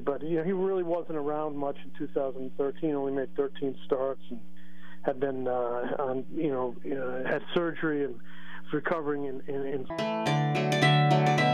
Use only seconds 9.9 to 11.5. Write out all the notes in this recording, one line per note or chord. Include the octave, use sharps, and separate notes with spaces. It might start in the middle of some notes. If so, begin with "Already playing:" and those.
Already playing: E3
A3
D3 D5
F#3 A3
D5
D3 E5
F#3 A3
D5
B2 E5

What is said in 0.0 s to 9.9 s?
But you know, he really wasn't around much in 2013. Only made 13 starts and had been uh, on, you know, uh, had surgery and was recovering in, in, in